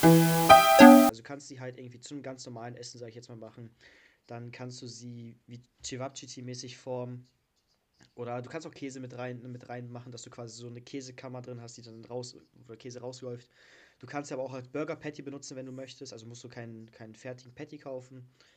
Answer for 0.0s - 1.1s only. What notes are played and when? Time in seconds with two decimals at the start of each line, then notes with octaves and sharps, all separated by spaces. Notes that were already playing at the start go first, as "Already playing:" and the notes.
0.03 E3
0.49 E5 G5 D#6
0.79 B3 D4 C#5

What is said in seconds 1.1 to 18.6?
Also du kannst sie halt irgendwie zu einem ganz normalen Essen, sage ich jetzt mal, machen. Dann kannst du sie wie Cevapcici-mäßig formen. Oder du kannst auch Käse mit rein, mit rein machen, dass du quasi so eine Käsekammer drin hast, die dann raus, wo der Käse rausläuft. Du kannst aber auch als Burger Patty benutzen, wenn du möchtest. Also musst du keinen, keinen fertigen Patty kaufen.